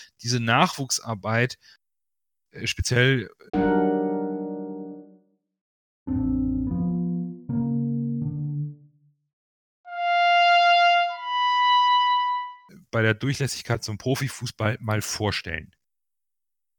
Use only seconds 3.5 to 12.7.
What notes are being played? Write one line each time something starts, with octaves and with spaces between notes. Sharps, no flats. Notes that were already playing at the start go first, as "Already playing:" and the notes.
F#3 G3 D4 D#4 A#4 F#5
A1 F2 C4 D4
F3 B3
C#3 A#3
D3
F5
B5